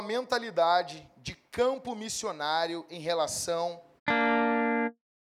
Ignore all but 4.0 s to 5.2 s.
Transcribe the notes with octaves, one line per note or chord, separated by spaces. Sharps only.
A#3 D4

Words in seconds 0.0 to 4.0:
a mentalidade de campo missionário em relação